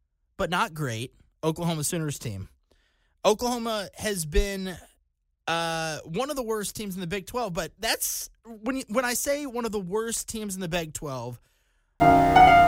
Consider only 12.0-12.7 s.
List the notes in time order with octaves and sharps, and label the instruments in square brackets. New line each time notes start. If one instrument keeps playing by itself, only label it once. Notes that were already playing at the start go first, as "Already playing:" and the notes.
Already playing: [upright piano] F#2 D#3 F5
F#5
F5